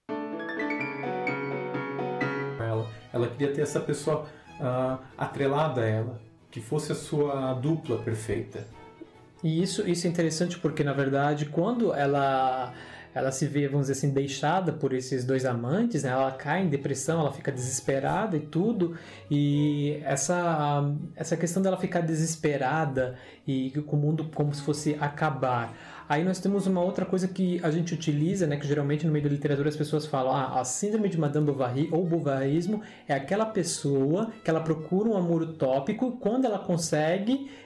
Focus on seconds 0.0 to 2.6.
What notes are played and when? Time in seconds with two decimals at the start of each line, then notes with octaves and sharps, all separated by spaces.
0.09 A3 D4
0.32 E3
0.39 G#6
0.49 A6
0.57 A3 D4 B6
0.70 C#7
0.79 C#3 D7
1.03 F#3 B3
1.27 C#3 C#7
1.51 F#3 B3
1.74 C#3
1.98 F#3 B3
2.21 C#3 B6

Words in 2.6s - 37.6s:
ela. Ela queria ter essa pessoa uh, atrelada a ela, que fosse a sua dupla perfeita. E isso, isso é interessante porque, na verdade, quando ela ela se vê, vamos dizer assim, deixada por esses dois amantes, né? ela cai em depressão, ela fica desesperada e tudo, e essa, essa questão dela ficar desesperada e com o mundo como se fosse acabar. Aí nós temos uma outra coisa que a gente utiliza, né, que geralmente no meio da literatura as pessoas falam, ah, a síndrome de Madame Bovary ou bovarismo é aquela pessoa que ela procura um amor utópico, quando ela consegue,